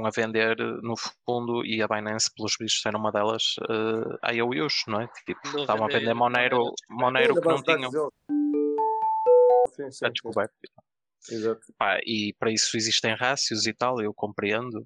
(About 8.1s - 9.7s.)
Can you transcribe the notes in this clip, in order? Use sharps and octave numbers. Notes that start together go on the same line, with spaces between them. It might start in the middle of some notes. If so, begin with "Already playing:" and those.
D4
A4
A5
A5
B4
F#5